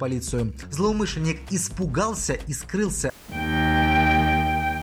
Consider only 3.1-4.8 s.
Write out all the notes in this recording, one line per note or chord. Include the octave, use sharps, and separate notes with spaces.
D#2 G5